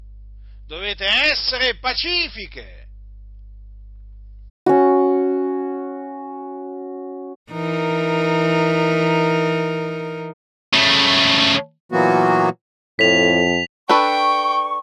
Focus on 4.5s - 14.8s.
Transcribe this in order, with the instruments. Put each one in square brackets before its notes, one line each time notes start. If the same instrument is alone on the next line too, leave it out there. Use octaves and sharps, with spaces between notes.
[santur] C#4 F#4
[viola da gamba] E3 D#4 A#4
[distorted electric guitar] C#3 A3
[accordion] A#2 E3 F#3 A#3 B3 F#4
[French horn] F2 [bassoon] A2 [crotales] B6 F7
[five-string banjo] D4 A4 B4 [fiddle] G5 [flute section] C#6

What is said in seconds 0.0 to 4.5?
dovete essere pacifiche.